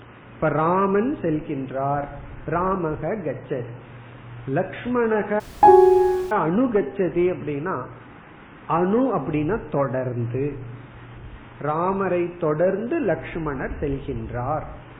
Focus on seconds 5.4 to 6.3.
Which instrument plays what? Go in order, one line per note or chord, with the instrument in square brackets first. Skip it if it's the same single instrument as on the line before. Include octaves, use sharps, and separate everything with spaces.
[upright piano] F#4 G4 G#5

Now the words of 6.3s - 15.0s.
அணு கச்சதி அப்படின்னா அணு அப்படின்னா தொடர்ந்து. ராமரை தொடர்ந்து லக்ஷ்மணர் செல்கின்றார்.